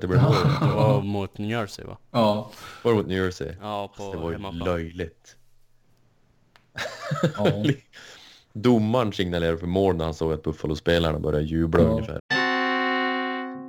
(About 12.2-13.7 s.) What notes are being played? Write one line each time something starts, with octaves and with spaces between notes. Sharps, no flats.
C4 F#4 F#5 A5